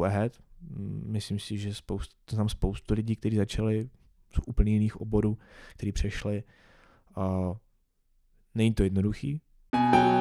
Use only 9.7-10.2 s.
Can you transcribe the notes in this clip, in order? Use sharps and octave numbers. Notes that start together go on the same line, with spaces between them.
B2 G#5
F#3 G5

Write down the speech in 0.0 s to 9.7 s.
ahead, myslím si, že spoustu, znám spoustu lidí, kteří začali z úplně jiných oborů, kteří přešli. Uh, není to jednoduchý,